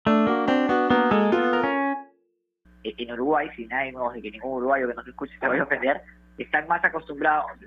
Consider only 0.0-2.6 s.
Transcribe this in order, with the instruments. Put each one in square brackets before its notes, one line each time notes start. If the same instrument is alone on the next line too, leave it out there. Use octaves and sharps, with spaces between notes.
[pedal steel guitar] A3 [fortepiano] D4
[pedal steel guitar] A#3 [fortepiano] F#4
[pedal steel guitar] C4 [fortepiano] D4
[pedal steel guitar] B3 [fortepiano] F#4
[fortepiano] A#3 [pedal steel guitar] B3
[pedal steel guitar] G#3 [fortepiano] A4
[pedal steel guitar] B3 [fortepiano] F4
[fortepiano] A#4
[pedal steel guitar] C#4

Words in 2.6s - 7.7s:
eh, en Uruguay, si nadie no, de que ningún uruguayo que nos escuche se vaya a ofender, están más acostumbrados,